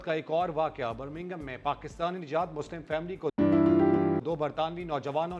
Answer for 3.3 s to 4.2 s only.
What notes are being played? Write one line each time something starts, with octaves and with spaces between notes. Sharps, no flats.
G2 E3 D4
E4
F4
G4
E3 F4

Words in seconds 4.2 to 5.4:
دو برطانوی نوجوانوں